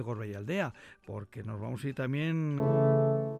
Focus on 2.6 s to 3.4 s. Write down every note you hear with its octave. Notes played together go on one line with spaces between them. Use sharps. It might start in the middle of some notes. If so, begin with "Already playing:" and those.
Already playing: C#3 E3 A3